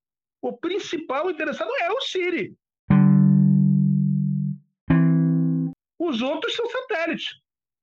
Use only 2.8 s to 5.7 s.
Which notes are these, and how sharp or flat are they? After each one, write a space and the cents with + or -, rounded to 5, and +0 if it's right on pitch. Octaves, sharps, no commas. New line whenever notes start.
D3 +0 G3 -40
E3 -5 C4 +0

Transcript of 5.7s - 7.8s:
Os outros são satélites.